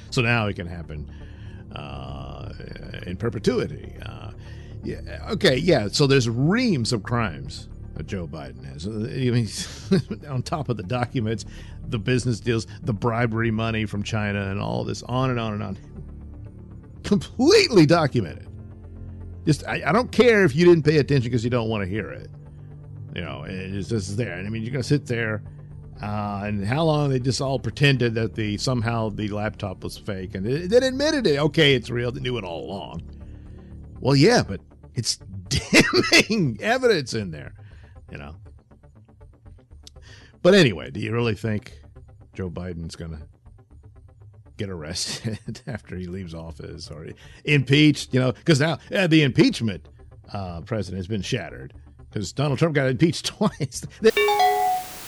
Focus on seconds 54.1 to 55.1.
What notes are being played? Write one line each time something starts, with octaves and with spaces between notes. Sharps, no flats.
G#4
G#5
F#5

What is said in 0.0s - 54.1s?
So now it can happen uh, in perpetuity. Uh, yeah. Okay. Yeah. So there's reams of crimes that Joe Biden has. I mean, on top of the documents, the business deals, the bribery money from China, and all this, on and on and on. Completely documented. Just, I, I don't care if you didn't pay attention because you don't want to hear it. You know, it's just there. And I mean, you're to sit there. Uh, and how long they just all pretended that the somehow the laptop was fake and then admitted it. Okay, it's real. They knew it all along. Well, yeah, but it's damning evidence in there you know. But anyway, do you really think Joe Biden's going to get arrested after he leaves office or impeached? You know, because now the impeachment uh, precedent has been shattered because Donald Trump got impeached twice. They